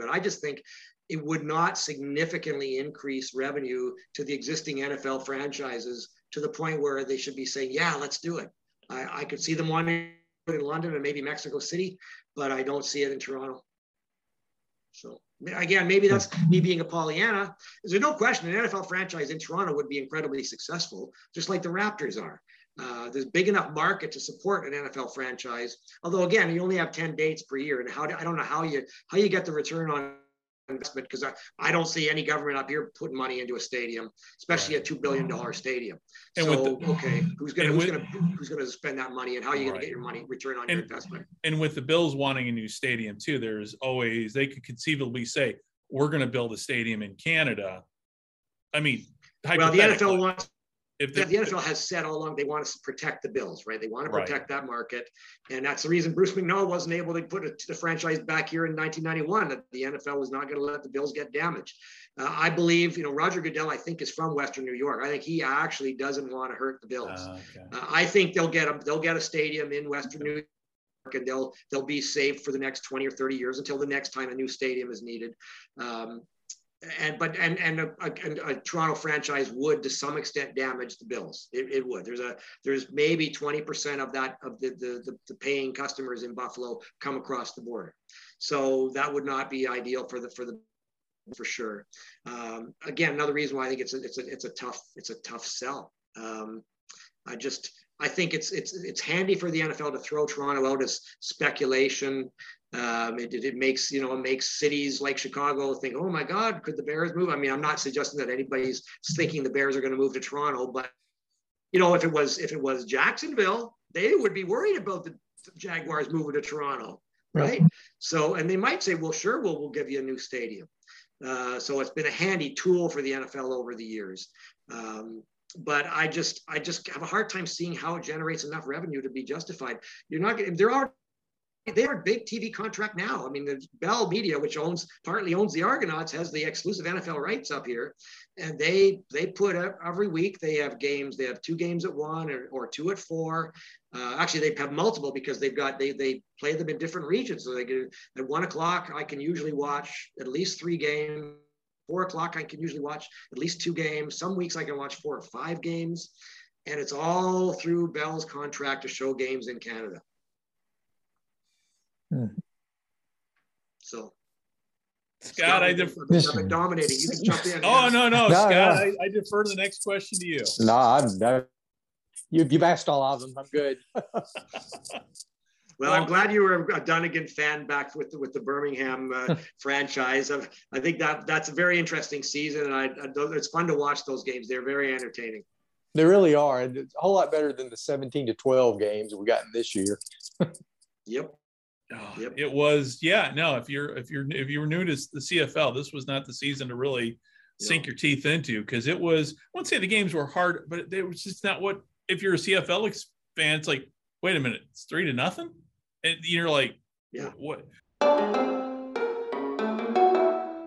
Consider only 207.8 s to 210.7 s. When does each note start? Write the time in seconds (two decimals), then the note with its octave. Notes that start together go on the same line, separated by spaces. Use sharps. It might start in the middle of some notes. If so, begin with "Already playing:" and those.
208.01 D4
208.18 G#3
208.34 C4
208.96 A#4
209.32 C#3
209.59 A3
209.79 A#3
209.96 F#4
210.15 E4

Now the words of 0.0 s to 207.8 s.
But I just think it would not significantly increase revenue to the existing NFL franchises to the point where they should be saying, "Yeah, let's do it." I, I could see them wanting in London and maybe Mexico City, but I don't see it in Toronto. So again, maybe that's me being a Pollyanna. There's no question an NFL franchise in Toronto would be incredibly successful, just like the Raptors are. Uh, there's big enough market to support an NFL franchise. Although again, you only have 10 dates per year, and how do, I don't know how you how you get the return on investment because I, I don't see any government up here putting money into a stadium, especially a two billion dollar stadium. And so with the- okay, who's gonna who's with- gonna who's gonna spend that money, and how are you gonna Right. get your money return on your investment? And with the Bills wanting a new stadium too, there's always they could conceivably say we're going to build a stadium in Canada. I mean, Well, the NFL wants. If the, the- NFL has said all along they want to protect the Bills, right? They want to Right. protect that market, and that's the reason Bruce McNall wasn't able to put it, the franchise back here in 1991. That the NFL was not going to let the Bills get damaged. Uh, I believe, you know, Roger Goodell, I think, is from Western New York. I think he actually doesn't want to hurt the Bills. Ah, Uh, I think they'll get a they'll get a stadium in Western New York, and they'll they'll be saved for the next 20 or 30 years until the next time a new stadium is needed. Um, and but and and a, a, a Toronto franchise would to some extent damage the Bills. It, it would. There's a there's maybe 20 percent of that of the, the the the paying customers in Buffalo come across the border, so that would not be ideal for the for the for sure. Um, again, another reason why I think it's a, it's a it's a tough it's a tough sell. Um, I just I think it's it's it's handy for the NFL to throw Toronto out as speculation. Um, it, it makes you know it makes cities like Chicago think, oh my God, could the Bears move? I mean, I'm not suggesting that anybody's thinking the Bears are going to move to Toronto, but you know, if it was if it was Jacksonville, they would be worried about the Jaguars moving to Toronto, right? So, and they might say, well, sure, we'll we'll give you a new stadium. Uh, so it's been a handy tool for the NFL over the years. Um, but I just I just have a hard time seeing how it generates enough revenue to be justified. You're not there are they are a big TV contract now. I mean, the Bell Media, which owns partly owns the Argonauts, has the exclusive NFL rights up here, and they they put up every week. They have games. They have two games at one or, or two at four. Uh, actually, they have multiple because they've got they they play them in different regions. So they get at one o'clock. I can usually watch at least three games. Four o'clock, I can usually watch at least two games. Some weeks I can watch four or five games, and it's all through Bell's contract to show games in Canada. So, Scott, I defer. I've been dominating. You can jump in. Oh no, no, No, Scott, no. I, I defer to the next question to you. No, I'm no, you, you've asked all of them. I'm good. Well, I'm glad you were a Dunigan fan back with the, with the Birmingham uh, franchise. I, I think that that's a very interesting season, and I, I, it's fun to watch those games. They're very entertaining. They really are. and It's a whole lot better than the 17 to 12 games we gotten this year. Yep. Oh, It was, yeah. No, if you're if you're if you were new to the CFL, this was not the season to really sink your teeth into because it was. I won't say the games were hard, but it was just not what. If you're a CFL fan, it's like, wait a minute, it's three to nothing, and you're like, yeah, what?